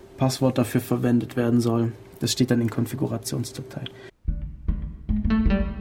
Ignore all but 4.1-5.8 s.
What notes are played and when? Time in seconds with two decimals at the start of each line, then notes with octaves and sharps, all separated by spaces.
4.28 D3
4.68 D3
5.09 G#3
5.24 A#3
5.30 A3
5.46 G#3
5.50 G3